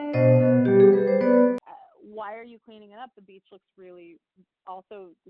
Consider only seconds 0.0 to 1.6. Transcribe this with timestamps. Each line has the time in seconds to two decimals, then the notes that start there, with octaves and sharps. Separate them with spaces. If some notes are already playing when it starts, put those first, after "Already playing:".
Already playing: D4
0.13 B2 C5 D#5
0.41 B3
0.65 G3 G4
0.80 G#4
0.93 G3 B4
1.08 C5
1.21 B3 B4 D5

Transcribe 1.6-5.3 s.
uh, why are you cleaning it up the beach looks really also